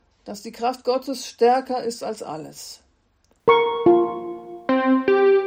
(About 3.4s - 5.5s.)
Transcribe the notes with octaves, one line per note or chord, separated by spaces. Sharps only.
A#4 C#6
F4
C4
G4